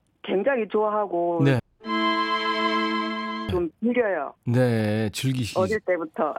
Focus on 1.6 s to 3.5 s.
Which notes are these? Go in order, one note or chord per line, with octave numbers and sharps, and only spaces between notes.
A3 E4 C6